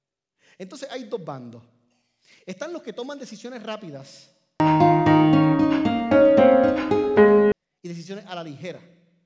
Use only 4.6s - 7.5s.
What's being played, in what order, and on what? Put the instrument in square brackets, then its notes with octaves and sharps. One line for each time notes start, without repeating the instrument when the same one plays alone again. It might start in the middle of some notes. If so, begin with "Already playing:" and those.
Already playing: [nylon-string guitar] D#3 [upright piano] D#4
[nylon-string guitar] F4
[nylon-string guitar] D#3 [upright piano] D#4
[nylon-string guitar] C#4
D#4
A#3
[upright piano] C#4 [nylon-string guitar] D#4
[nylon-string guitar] A#3 [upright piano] C4
[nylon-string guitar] D#4
G#4
[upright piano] G#3 [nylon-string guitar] A#3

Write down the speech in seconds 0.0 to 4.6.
Entonces hay dos bandos. Están los que toman decisiones rápidas